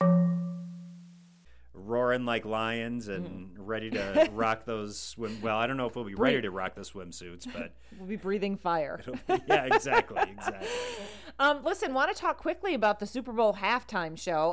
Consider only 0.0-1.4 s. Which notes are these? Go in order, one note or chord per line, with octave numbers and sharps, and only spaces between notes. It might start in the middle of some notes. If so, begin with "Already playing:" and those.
F3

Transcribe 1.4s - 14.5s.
roaring like lions and ready to rock those swim. Well, I don't know if we'll be ready to rock the swimsuits, but we'll be breathing fire. yeah, exactly, exactly. Um, listen, want to talk quickly about the Super Bowl halftime show?